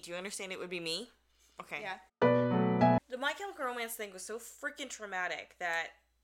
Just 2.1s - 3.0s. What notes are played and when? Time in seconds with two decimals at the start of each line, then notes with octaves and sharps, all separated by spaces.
2.22 B2 B4 D5
2.51 F#3 A3
2.81 B2 E5 G#5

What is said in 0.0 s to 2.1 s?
Do you understand? It would be me. Okay. Yeah.